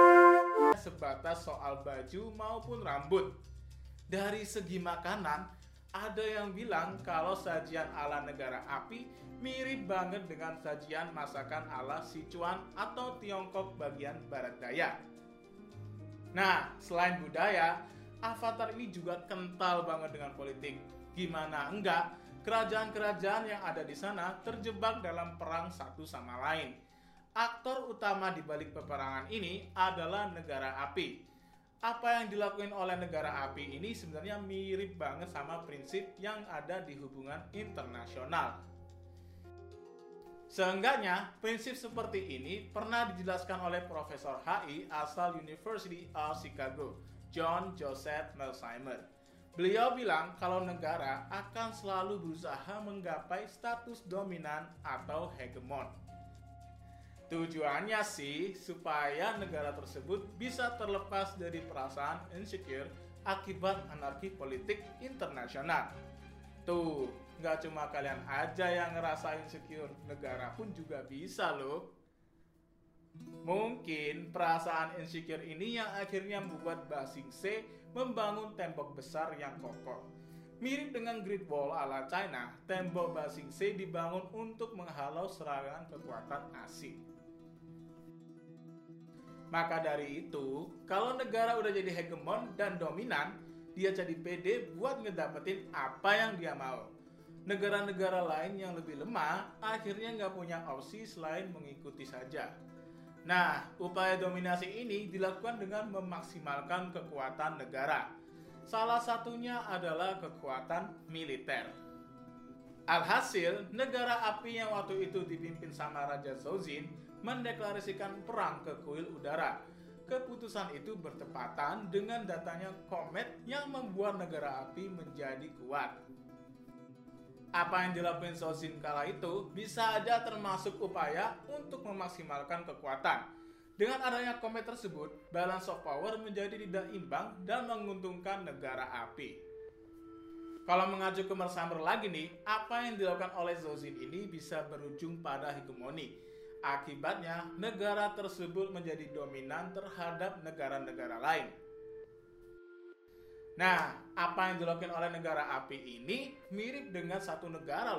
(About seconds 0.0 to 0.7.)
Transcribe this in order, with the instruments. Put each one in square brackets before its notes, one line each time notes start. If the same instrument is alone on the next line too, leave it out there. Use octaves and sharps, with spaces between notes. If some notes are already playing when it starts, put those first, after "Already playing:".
Already playing: [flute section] F4 C5 F5 C6
D4 F4 A4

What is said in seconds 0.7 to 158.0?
sebatas soal baju maupun rambut. Dari segi makanan, ada yang bilang kalau sajian ala negara api mirip banget dengan sajian masakan ala Sichuan atau Tiongkok bagian barat daya. Nah, selain budaya, Avatar ini juga kental banget dengan politik. Gimana enggak, kerajaan-kerajaan yang ada di sana terjebak dalam perang satu sama lain. Aktor utama di balik peperangan ini adalah negara api. Apa yang dilakukan oleh negara api ini sebenarnya mirip banget sama prinsip yang ada di hubungan internasional. Seenggaknya, prinsip seperti ini pernah dijelaskan oleh Profesor HI asal University of Chicago, John Joseph Melsheimer. Beliau bilang kalau negara akan selalu berusaha menggapai status dominan atau hegemon. Tujuannya sih supaya negara tersebut bisa terlepas dari perasaan insecure akibat anarki politik internasional. Tuh, nggak cuma kalian aja yang ngerasa insecure, negara pun juga bisa loh. Mungkin perasaan insecure ini yang akhirnya membuat Basing C membangun tembok besar yang kokoh. Mirip dengan Great Wall ala China, tembok Basing C dibangun untuk menghalau serangan kekuatan asing. Maka dari itu, kalau negara udah jadi hegemon dan dominan, dia jadi pede buat ngedapetin apa yang dia mau. Negara-negara lain yang lebih lemah akhirnya nggak punya opsi selain mengikuti saja. Nah, upaya dominasi ini dilakukan dengan memaksimalkan kekuatan negara. Salah satunya adalah kekuatan militer. Alhasil, negara api yang waktu itu dipimpin sama Raja Zozin mendeklarasikan perang ke kuil udara. Keputusan itu bertepatan dengan datanya komet yang membuat negara api menjadi kuat. Apa yang dilakukan Zozin kala itu bisa aja termasuk upaya untuk memaksimalkan kekuatan. Dengan adanya komet tersebut, balance of power menjadi tidak imbang dan menguntungkan negara api. Kalau mengacu ke Mersamer lagi nih, apa yang dilakukan oleh Zozin ini bisa berujung pada hegemoni. Akibatnya, negara tersebut menjadi dominan terhadap negara-negara lain. Nah, apa yang dilakukan oleh negara api ini mirip dengan satu negara